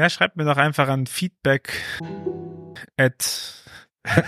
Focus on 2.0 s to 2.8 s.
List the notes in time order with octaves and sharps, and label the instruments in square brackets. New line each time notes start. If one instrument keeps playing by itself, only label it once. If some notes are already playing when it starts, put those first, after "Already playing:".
Already playing: [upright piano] E3
G3
F#4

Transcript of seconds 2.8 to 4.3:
at